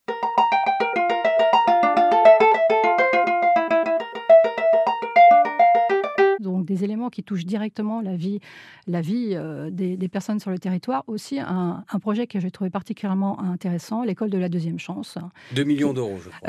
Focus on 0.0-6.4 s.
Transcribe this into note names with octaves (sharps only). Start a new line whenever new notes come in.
A#4
A#5
A#5
G5
G5
A#4
F4
A#4
E5
A#4
A#5
F4
D4
F4
A4
E5
A4
E5
A4
F4
C5
F4
F4
F5
E4
E4
E4
A#4
A#4
E5
A#4
E5
A#4
A#5
A#4
F5
D4
A#4
F5
A#4
G4
D5
G4